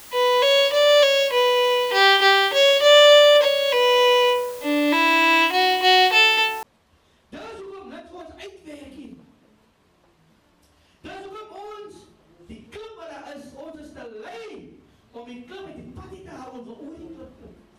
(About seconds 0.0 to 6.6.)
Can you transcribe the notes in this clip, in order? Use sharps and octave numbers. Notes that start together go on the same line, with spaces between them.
B4
C#5
D5
C#5
B4
G4
G4
C#5
D5
C#5
B4
D4
E4
F#4
F#4
A4